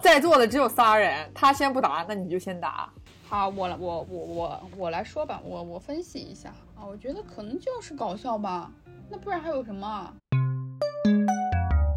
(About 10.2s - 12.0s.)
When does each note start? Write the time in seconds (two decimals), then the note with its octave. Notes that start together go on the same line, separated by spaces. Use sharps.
10.32 C3
10.82 D5
11.05 G#3
11.28 F#5
11.52 F2
11.71 D2